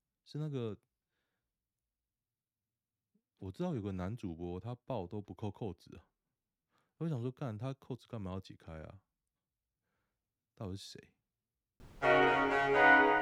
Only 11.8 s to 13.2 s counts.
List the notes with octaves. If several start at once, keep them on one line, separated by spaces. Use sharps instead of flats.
C#3 D#4 F#4 A#4 D#5 F#5
B2
C#3
C#3
C#3 D#4 G#4 B4 F#5